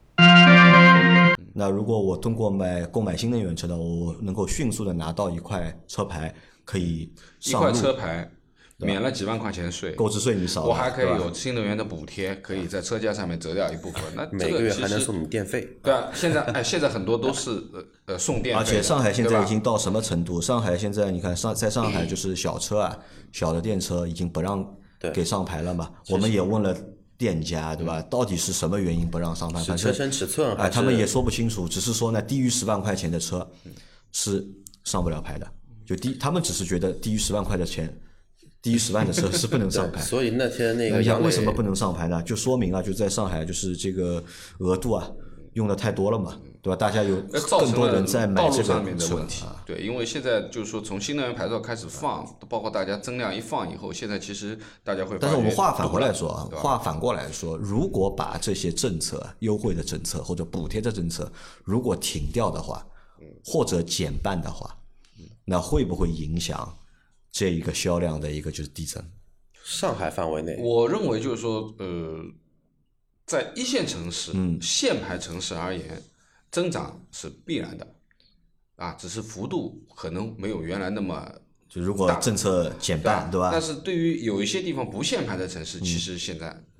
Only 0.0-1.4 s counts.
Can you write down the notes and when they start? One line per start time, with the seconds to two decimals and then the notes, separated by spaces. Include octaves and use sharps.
0.18 F3 F5
0.46 C4 D5
0.73 F3 C5
0.95 A#4
1.01 F3
1.15 C5